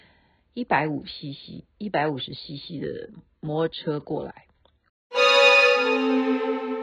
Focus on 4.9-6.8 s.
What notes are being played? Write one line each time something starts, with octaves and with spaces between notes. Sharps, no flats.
B4 C#5 G#5 D#6 F6 A6
C4 A4